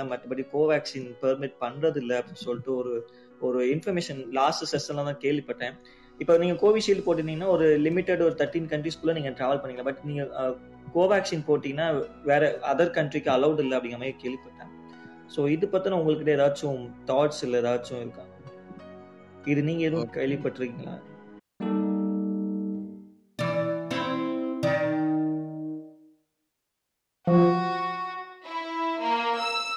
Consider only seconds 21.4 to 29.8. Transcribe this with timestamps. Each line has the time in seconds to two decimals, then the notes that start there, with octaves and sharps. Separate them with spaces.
21.60 G3 A#3 D#4 G4 A4
23.39 E3 D5
23.91 C4 E4 C#5
24.63 D#3 D5
27.27 F3 F#4
28.46 E4
29.02 A#3
29.39 E6